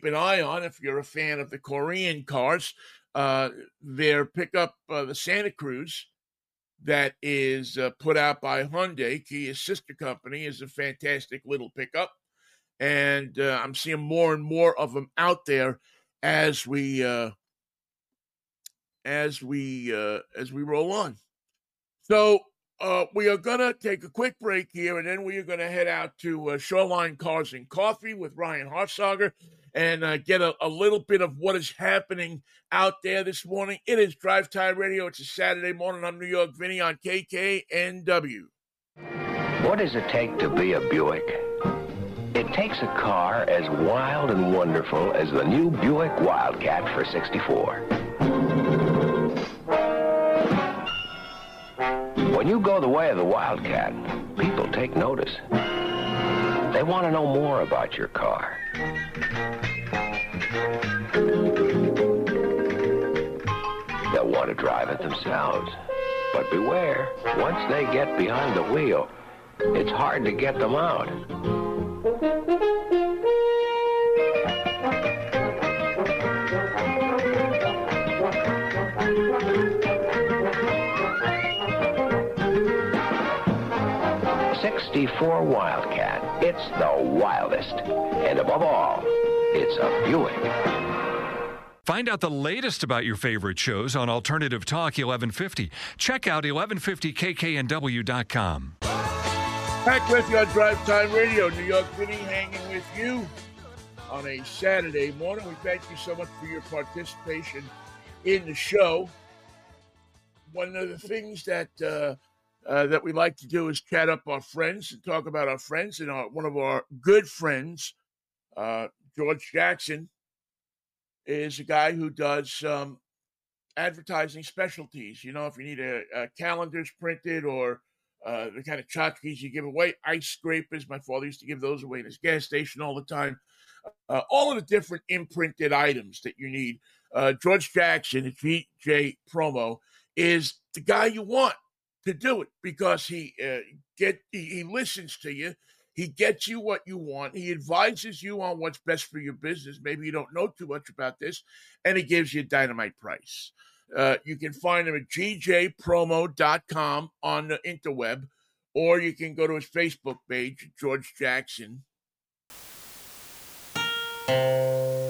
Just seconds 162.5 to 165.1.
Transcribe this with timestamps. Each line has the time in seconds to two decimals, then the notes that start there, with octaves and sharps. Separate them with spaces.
163.76 A#4
164.28 C3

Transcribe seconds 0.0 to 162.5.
an eye on if you're a fan of the Korean cars. Uh, their pickup, uh, the Santa Cruz, that is uh, put out by Hyundai, Kia's sister company, is a fantastic little pickup. And I'm seeing more and more of them out there as we uh, as we uh, as we roll on. So uh, we are to take a quick break here, and then we are to head out to uh, Shoreline Cars and Coffee with Ryan Haarsager and uh, get a, a, little bit of what is happening out there this morning. It is Drive Time Radio. It's a Saturday morning. I'm New York Vinnie on KKNW. What does it take to be a Buick? It takes a car as wild and wonderful as the new Buick Wildcat for 64. When you go the way of the Wildcat, people take notice. They want to know more about your car. They'll want to drive it themselves. But beware, once they get behind the wheel, it's hard to get them out. Sixty-four Wildcat. It's the wildest, and above all, it's a Buick. Find out the latest about your favorite shows on Alternative Talk 1150. Check out 1150kknw.com. Back with you on Drive Time Radio, New York City, hanging with you on a Saturday morning. We thank you so much for your participation in the show. One of the things that uh, uh, that we like to do is chat up our friends and talk about our friends. And our, one of our good friends, uh, George Jackson, is a guy who does um, advertising specialties. You know, if you need a, a calendars printed or uh, the kind of tchotchkes you give away, ice scrapers. My father used to give those away in his gas station all the time. Uh, all of the different imprinted items that you need. Uh, George Jackson at GJ Promo is the guy you want to do it because he uh, get he, he listens to you. He gets you what you want. He advises you on what's best for your business. Maybe you don't know too much about this, and he gives you a dynamite price. Uh, you can find him at gjpromo.com on the interweb, or you can go to his Facebook page, George Jackson,